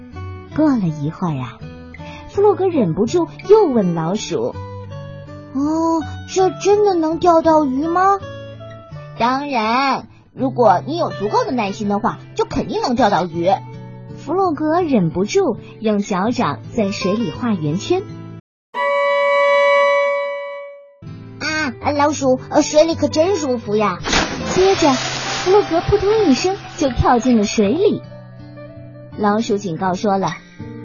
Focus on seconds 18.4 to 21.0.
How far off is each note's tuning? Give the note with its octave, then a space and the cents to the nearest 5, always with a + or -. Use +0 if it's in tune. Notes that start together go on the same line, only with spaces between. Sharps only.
C#5 +40 B5 +0